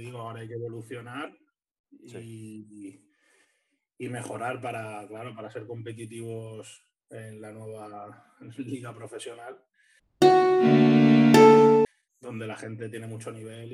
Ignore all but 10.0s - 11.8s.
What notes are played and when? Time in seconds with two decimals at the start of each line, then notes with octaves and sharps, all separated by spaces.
10.22 F#4
10.59 D3 A3 A#3
11.34 A4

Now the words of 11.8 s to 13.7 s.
donde la gente tiene mucho nivel